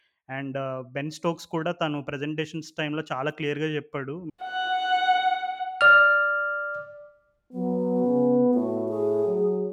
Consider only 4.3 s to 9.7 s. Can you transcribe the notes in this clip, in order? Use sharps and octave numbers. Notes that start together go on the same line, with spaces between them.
F#5
D5 F6
F#3 B3
C#3
A2 F#4
G#4
F#3